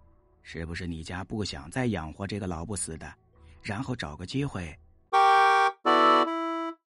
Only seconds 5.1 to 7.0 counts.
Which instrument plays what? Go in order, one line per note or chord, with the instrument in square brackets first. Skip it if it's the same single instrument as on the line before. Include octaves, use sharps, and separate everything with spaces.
[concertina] G4 A#4 G5 C#6 D6
B3 E4 F#4 A4 D5
E4